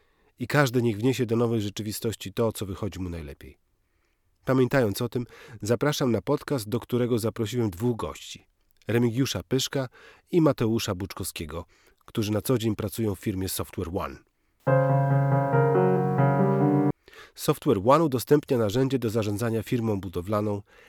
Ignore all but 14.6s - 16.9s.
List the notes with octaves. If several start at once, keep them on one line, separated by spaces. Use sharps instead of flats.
C#3 C5
C#3
C#3
C#3
C#3 A#4
F#3
F#3
C#3
G3
D3